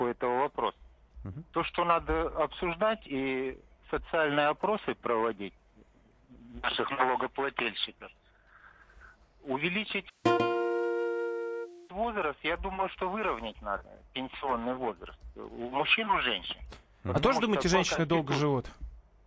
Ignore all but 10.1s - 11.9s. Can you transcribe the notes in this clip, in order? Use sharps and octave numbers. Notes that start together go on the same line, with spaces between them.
F4 A#4
F4